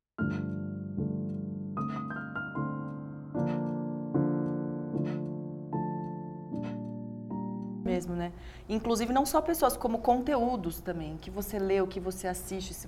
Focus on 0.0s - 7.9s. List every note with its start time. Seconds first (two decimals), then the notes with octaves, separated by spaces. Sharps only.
0.18 G2 D3 F3 A3 F6
0.97 G2 D3 F3 A3
1.77 D3 A3 C4 D#6
1.96 D#6
2.10 G6
2.16 F6
2.36 F6
2.55 D3 A3 C4 C6
3.35 D3 F3 A#3 D4
4.14 D3 F3 A#3 D4
4.93 D3 F3 A3
5.73 D3 F3 A3 A5
6.51 A#2 G3 D4
7.30 A#2 G3 D4 A#5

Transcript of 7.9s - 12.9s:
mesmo, né? Inclusive não só pessoas, como conteúdos também, que você lê, o que você assiste, se